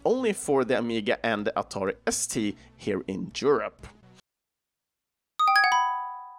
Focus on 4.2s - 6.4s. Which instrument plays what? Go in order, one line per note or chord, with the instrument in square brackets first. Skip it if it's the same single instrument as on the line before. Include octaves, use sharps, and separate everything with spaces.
[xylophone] D#6
G5
G#6
F#5
B5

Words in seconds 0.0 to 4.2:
only for the Amiga and the Atari ST here in Europe.